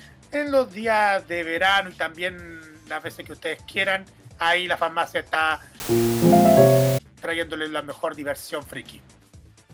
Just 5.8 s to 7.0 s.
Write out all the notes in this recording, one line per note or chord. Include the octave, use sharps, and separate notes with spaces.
A#2
F3 G#3 C4
F5
E5
C3 C#5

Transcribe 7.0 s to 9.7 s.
trayéndole la mejor diversión friki